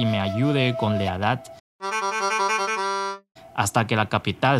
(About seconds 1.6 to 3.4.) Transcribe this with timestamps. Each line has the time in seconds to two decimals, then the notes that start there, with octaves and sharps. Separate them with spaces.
1.82 G3
1.92 A3
2.01 G3
2.11 A3
2.20 G3
2.30 A3
2.39 G3
2.49 A3
2.58 G3
2.67 A3
2.77 G3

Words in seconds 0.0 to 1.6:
me ayude con lealtad